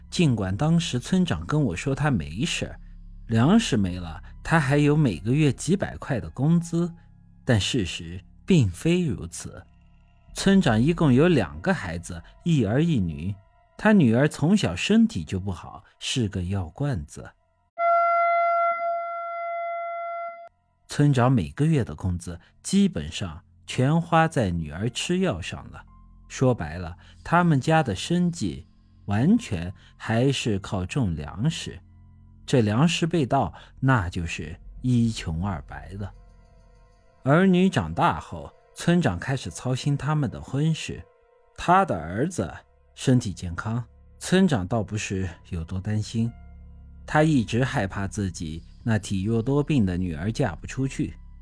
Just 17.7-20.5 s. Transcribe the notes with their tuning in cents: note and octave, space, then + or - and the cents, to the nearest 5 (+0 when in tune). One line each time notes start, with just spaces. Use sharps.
F5 -35
F5 -40